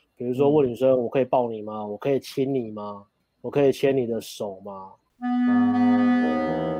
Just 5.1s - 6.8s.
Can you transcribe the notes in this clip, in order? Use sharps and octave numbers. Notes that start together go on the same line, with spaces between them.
B3
G#2
B3
B3
D#2
E3